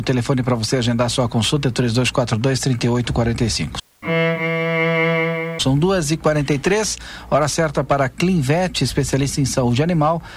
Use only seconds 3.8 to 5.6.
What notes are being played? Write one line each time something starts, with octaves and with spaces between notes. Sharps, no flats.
E3
E3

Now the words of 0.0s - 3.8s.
O telefone para você agendar sua consulta é 3242-3845.